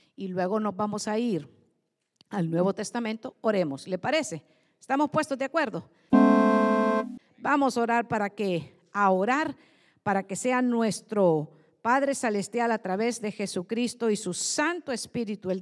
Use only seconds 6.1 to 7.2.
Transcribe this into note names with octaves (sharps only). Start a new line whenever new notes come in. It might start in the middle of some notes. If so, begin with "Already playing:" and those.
G#3 A3 B3 C#4 C5